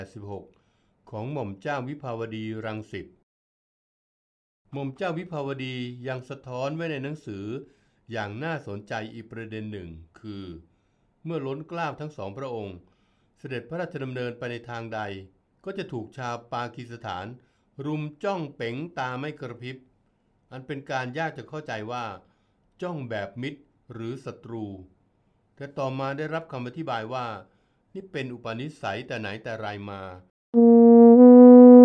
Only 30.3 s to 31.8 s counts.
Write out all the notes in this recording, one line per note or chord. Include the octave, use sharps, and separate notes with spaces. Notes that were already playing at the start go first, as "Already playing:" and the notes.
A#3
B3